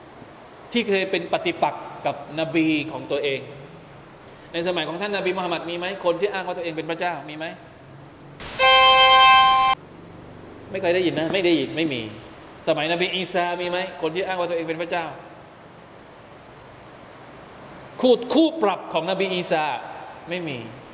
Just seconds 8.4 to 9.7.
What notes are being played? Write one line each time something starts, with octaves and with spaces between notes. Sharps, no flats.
C5 G5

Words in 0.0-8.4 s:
ที่เคยเป็นปฏิปักษ์กับนบีของตัวเองในสมัยของท่านนาบีมุฮัมมัดมีไหมคนที่อ้างว่าตัวเองเป็นพระเจ้ามีไหม